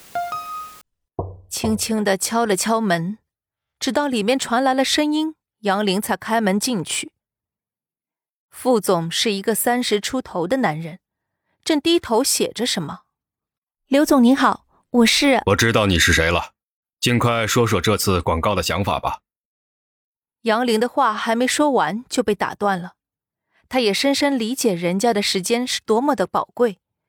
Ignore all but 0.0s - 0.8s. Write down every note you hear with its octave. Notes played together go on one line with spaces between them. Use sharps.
F5
D#6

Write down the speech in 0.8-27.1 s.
轻轻的敲了敲门，直到里面传来了声音，杨林才开门进去。副总是一个三十出头的男人，正低头写着什么。刘总您好，我是……我知道你是谁了，尽快说说这次广告的想法吧。杨玲的话还没说完就被打断了，她也深深理解人家的时间是多么的宝贵，